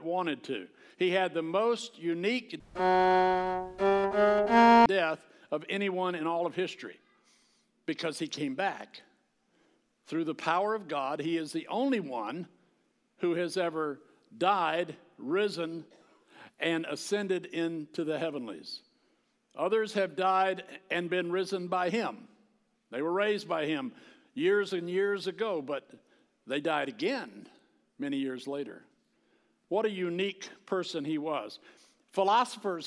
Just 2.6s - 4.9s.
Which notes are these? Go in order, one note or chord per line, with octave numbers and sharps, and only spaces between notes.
F#3
G3
G#3
A#3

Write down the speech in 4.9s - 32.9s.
death of anyone in all of history because he came back. Through the power of God, he is the only one who has ever died, risen, and ascended into the heavenlies. Others have died and been risen by him. They were raised by him years and years ago, but they died again many years later. What a unique person he was. Philosophers